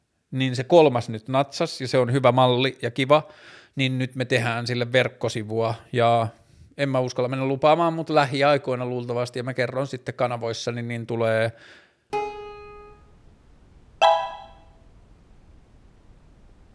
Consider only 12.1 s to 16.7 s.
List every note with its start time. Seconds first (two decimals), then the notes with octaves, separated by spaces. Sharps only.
12.13 G#4
14.02 E5 G5 G#5 B5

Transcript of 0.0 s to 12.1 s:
niin se kolmas nyt natsas ja se on hyvä malli ja kiva, niin nyt me tehdään sille verkkosivua. Ja en mä uskalla mennä lupaamaan, mutta lähiaikoina luultavasti ja mä kerron sitten kanavoissa, niin, niin tulee